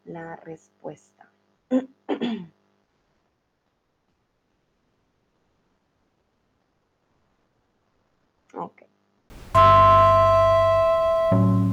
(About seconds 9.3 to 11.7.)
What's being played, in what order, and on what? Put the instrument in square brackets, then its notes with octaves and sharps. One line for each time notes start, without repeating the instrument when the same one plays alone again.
[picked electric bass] G1 [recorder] E5 [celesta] C6 E6
[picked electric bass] A2 F#3 C#4